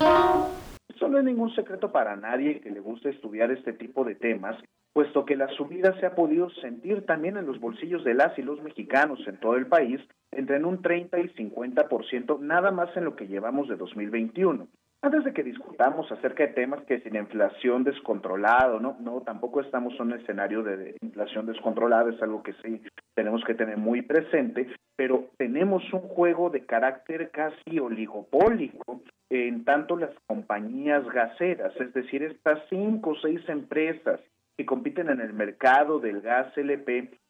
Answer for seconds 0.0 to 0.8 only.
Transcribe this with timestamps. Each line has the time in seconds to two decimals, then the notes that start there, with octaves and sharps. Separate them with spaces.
0.01 D#4
0.06 F4
0.11 D#5
0.15 F#4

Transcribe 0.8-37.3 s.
Eso no es ningún secreto para nadie que le guste estudiar este tipo de temas, puesto que la subida se ha podido sentir también en los bolsillos de las y los mexicanos en todo el país, entre en un 30 y 50%, nada más en lo que llevamos de 2021. Antes de que discutamos acerca de temas que sin inflación descontrolada, no, no, tampoco estamos en un escenario de inflación descontrolada, es algo que sí tenemos que tener muy presente, pero tenemos un juego de carácter casi oligopólico en tanto las compañías gaseras, es decir, estas cinco o seis empresas que compiten en el mercado del gas LP